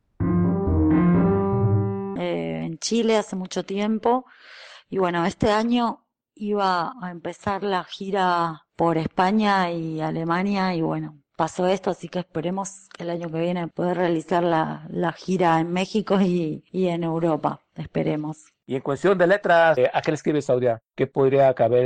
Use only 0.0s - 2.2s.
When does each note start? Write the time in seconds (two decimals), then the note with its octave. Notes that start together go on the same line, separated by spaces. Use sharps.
0.20 G2 F3
0.44 G3
0.67 F2 D#3
0.90 F3
1.14 G2 G3
1.53 B2
1.60 G#2